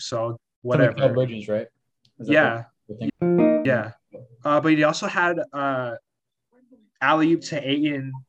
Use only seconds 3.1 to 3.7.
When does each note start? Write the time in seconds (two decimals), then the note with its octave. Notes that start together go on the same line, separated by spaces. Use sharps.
3.22 F3
3.38 A#3 D#4